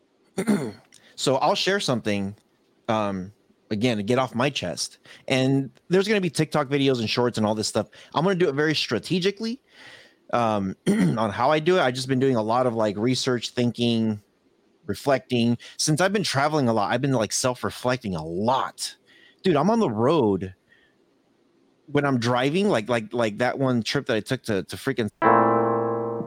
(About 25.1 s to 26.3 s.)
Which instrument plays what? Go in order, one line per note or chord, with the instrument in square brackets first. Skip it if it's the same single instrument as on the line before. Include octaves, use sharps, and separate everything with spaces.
[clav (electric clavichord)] A#2 A3 C4 E4